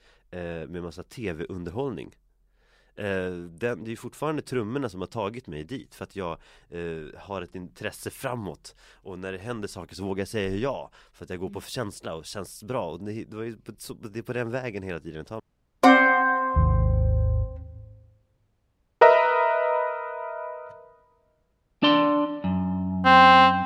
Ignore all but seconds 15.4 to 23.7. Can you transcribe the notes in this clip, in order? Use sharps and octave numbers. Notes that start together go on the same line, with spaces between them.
C4 C5 F#5
G#1 D#2
A#4 B4 D#5 E5 A#5 B5
D4 D5 C6
F#2
C4